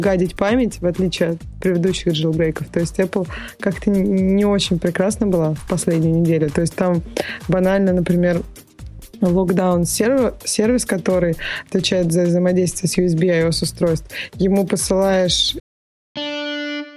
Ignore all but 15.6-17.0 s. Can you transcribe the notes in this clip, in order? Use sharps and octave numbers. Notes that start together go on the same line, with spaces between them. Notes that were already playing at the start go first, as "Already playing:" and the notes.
D4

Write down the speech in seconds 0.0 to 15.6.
гадить память, в отличие от предыдущих jailbreakов. То есть Apple как-то не очень прекрасно была в последнюю неделю. То есть там банально, например, локдаун сервис, который отвечает за взаимодействие с USB iOS устройств, ему посылаешь